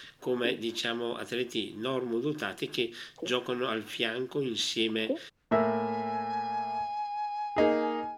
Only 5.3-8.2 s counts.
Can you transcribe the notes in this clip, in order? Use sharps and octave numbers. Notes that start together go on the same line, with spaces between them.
A2 A#3 E5 G#5
A#3 D#4 G#4